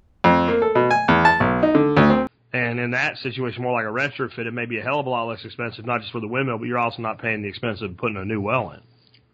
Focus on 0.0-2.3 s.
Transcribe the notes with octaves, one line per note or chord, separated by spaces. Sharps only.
F2
A#3
A4
B2
G#5
E2
A5
B1
D#4
D3
D2
C4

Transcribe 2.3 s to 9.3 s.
And in that situation, more like a retrofit, it may be a hell of a lot less expensive, not just for the windmill, but you're also not paying the expense of putting a new well in.